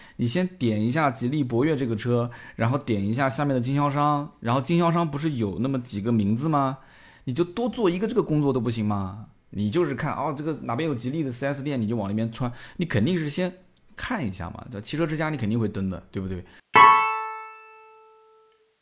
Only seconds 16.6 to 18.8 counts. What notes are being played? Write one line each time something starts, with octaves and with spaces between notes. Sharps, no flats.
A4 B5 C#6